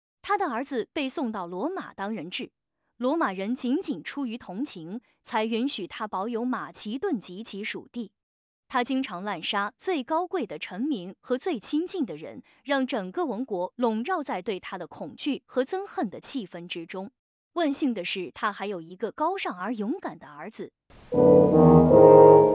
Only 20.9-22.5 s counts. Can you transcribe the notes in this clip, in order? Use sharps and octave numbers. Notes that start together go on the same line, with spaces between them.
F#2 A2 D3 B3 B4
E2 D#3
A2 D#3 G#4 A#4 C5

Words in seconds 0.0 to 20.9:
他的儿子被送到罗马当人质，罗马人仅仅出于同情，才允许他保有马其顿及其属地。他经常滥杀最高贵的臣民和最亲近的人，让整个王国笼罩在对他的恐惧和憎恨的气氛之中。万幸的是，他还有一个高尚而勇敢的儿子。